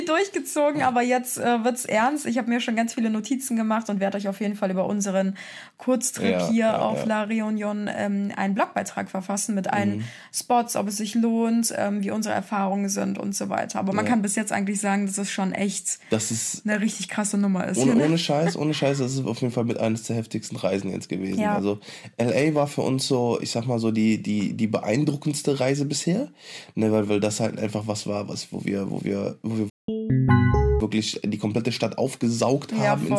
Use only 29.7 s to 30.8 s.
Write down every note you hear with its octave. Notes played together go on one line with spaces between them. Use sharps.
A3
C3
G2 B2 G#5 C6 F#6 B6
C#2 G#4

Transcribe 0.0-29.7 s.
nie durchgezogen, aber jetzt äh, wird's ernst. Ich habe mir schon ganz viele Notizen gemacht und werde euch auf jeden Fall über unseren Kurztrip Ja, hier ja, auf ja. La Réunion ähm, einen Blogbeitrag verfassen mit allen Spots, ob es sich lohnt, ähm, wie unsere Erfahrungen sind und so weiter. Aber man kann bis jetzt eigentlich sagen, dass es schon echt Das ist eine richtig krasse Nummer ist. Ohne, hier, ne? ohne Scheiß, ohne Scheiß, das ist auf jeden Fall mit eines der heftigsten Reisen jetzt gewesen. Ja. Also LA war für uns so, ich sag mal so die die die beeindruckendste Reise bisher, ne, weil weil das halt einfach was war, was wo wir wo wir wo wir